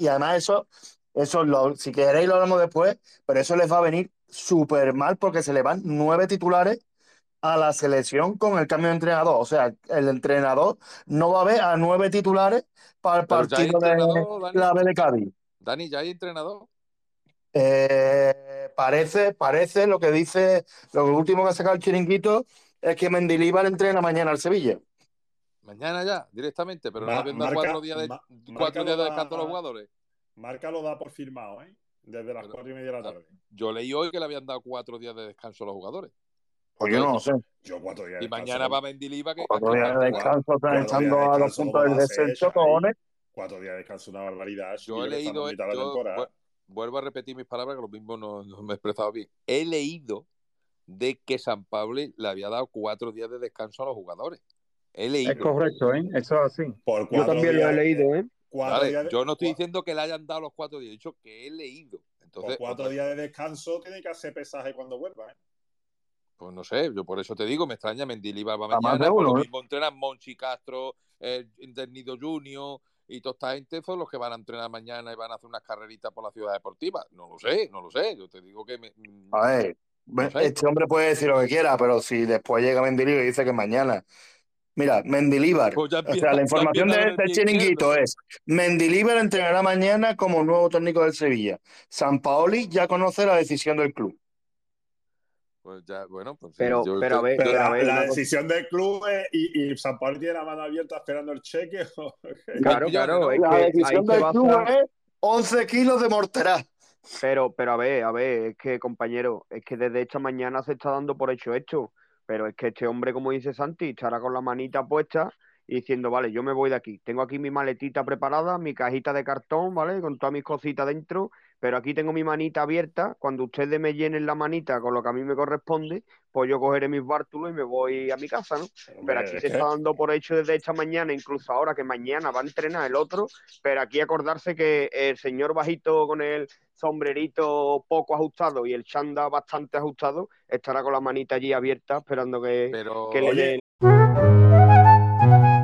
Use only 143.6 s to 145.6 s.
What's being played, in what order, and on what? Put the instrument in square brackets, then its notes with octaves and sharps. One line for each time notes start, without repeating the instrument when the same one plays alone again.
[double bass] B2 [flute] F#4
[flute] G#4
A4
[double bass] G#2 [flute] D5
[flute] E5
F#5
G#5
F#5
A5
[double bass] B2 [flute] G#5
[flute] F#5
G#5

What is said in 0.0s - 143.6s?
Y además, eso, eso lo, si queréis lo hablamos después, pero eso les va a venir súper mal porque se le van nueve titulares a la selección con el cambio de entrenador. O sea, el entrenador no va a ver a nueve titulares para el Pero partido de Dani. la B de Cádiz. Dani, ¿ya hay entrenador? Eh, parece, parece lo que dice, lo último que ha sacado el chiringuito es que Mendilibar entrena mañana al Sevilla. Mañana ya, directamente, pero no Ma- habían dado marca- cuatro días de, ma- cuatro marca días lo de da- descanso a los jugadores. Marca lo da por firmado, ¿eh? Desde las cuatro y media de la tarde. Yo leí hoy que le habían dado cuatro días de descanso a los jugadores. Pues yo no lo sé. Yo cuatro días de Y mañana va Mendilibar que Cuatro días de descanso, están echando a los puntos ¿cómo del a descenso, cojones. Cuatro días de descanso, una barbaridad. Yo he leído, vuelvo a repetir mis palabras, que lo mismo no, no me he expresado bien. He leído de que San Pablo le había dado cuatro días de descanso a los jugadores. He leído. Es correcto, ¿eh? Eso es así. Por Yo también lo he leído, ¿eh? Cuatro Vale, días de- yo no estoy diciendo que le hayan dado los cuatro días, he dicho que he leído. Entonces, por cuatro días de descanso tiene que hacer pesaje cuando vuelva, ¿eh? Pues no sé, yo por eso te digo, me extraña Mendilibar va A mañana, uno, ¿eh? mismo entrenan Monchi Castro, Internido Junior y toda esta gente son los que van a entrenar mañana y van a hacer unas carreritas por la ciudad deportiva. No lo sé, no lo sé, yo te digo que me, mm, A ver, este hombre puede decir lo que quiera, pero si después llega Mendilibar y dice que mañana. Mira, Mendilibar, Pues o sea, la información de ver el este chiringuito es: Mendilibar entrenará mañana como nuevo técnico del Sevilla. San Paoli ya conoce la decisión del club. Pues ya, bueno, pues sí, Pero- yo pero a yo- Pero pero la, a ver, la decisión del club es, y, y San Pablo tiene la mano abierta esperando el cheque. Claro, claro, ¿no? es La que decisión del club es 11 kilos de morterá. Pero, pero a ver, a ver, es que compañero, es que desde esta mañana se está dando por hecho esto. Pero es que este hombre, como dice Santi, estará con la manita puesta y diciendo, vale, yo me voy de aquí. Tengo aquí mi maletita preparada, mi cajita de cartón, ¿vale? Con todas mis cositas dentro, pero aquí tengo mi manita abierta. Cuando ustedes me llenen la manita con lo que a mí me corresponde, pues yo cogeré mis bártulos y me voy a mi casa, ¿no? Pero aquí se está dando por hecho desde esta mañana, incluso ahora que mañana va a entrenar el otro, pero aquí acordarse que el señor bajito con el sombrerito poco ajustado y el chanda bastante ajustado estará con la manita allí abierta esperando que, pero que le Oye, den